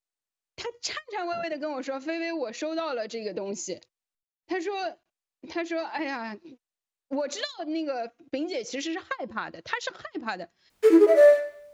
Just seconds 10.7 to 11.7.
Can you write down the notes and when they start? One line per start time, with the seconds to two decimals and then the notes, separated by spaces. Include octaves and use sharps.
10.83 A4
10.91 E4
11.00 G#4
11.08 E5
11.16 D5